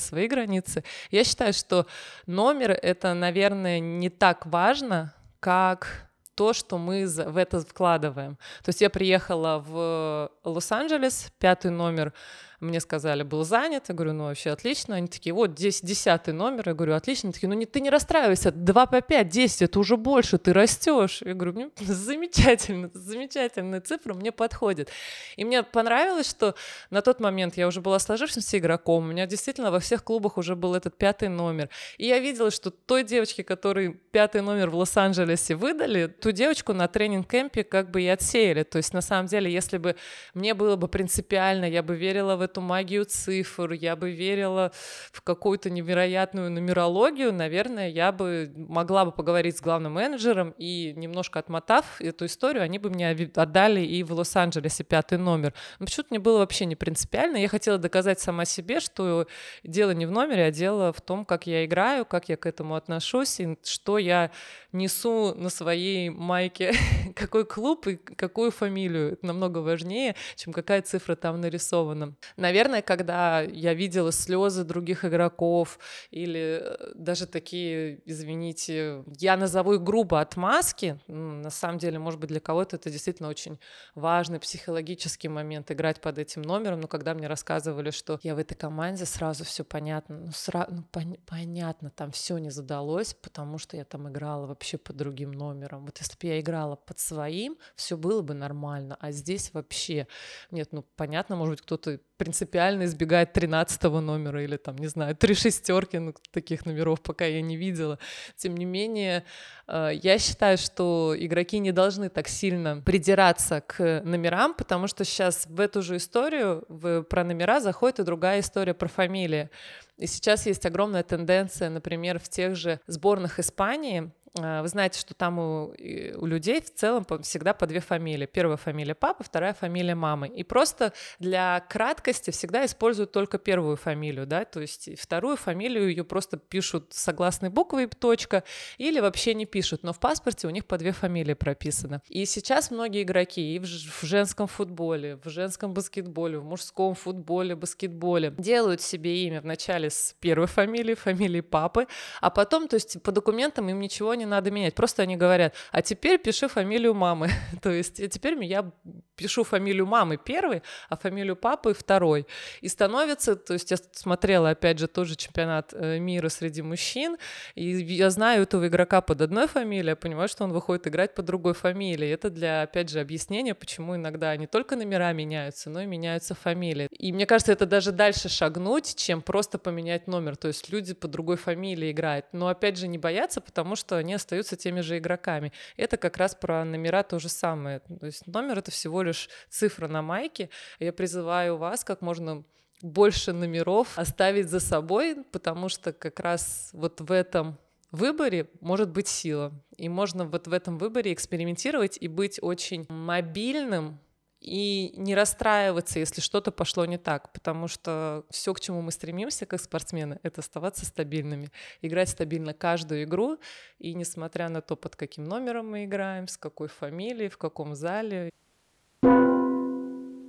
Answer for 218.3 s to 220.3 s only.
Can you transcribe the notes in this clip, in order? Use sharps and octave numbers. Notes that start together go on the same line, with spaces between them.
C4 F4 B4